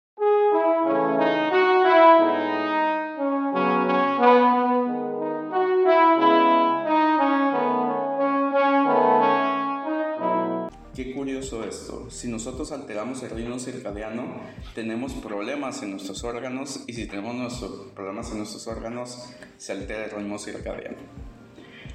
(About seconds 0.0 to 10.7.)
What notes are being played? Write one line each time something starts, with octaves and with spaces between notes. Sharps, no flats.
G#4
E4
C#3 E3 A3 C#4
D#4
F#4
E4
A2 G#3 B3 D#4
C#4
C#3 F#3 B3 C#4
C#4
B3
B3
D#3 G#3 B3
D#4
F#4
E4
C#3 G#3 B3 E4
D#4
C#4
D#3 A3 B3
C#4
C#4
C#4
D#3 A3 B3
C#4
D#4
B2 F#3 A3 E4